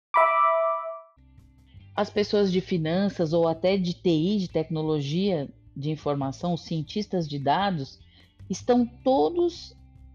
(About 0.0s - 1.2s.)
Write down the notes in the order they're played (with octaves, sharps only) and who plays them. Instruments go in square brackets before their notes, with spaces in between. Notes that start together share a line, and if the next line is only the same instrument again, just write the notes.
[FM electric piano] E5 B5 D6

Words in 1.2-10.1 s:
as pessoas de finanças ou até de TI, de tecnologia de informação, os cientistas de dados, estão todos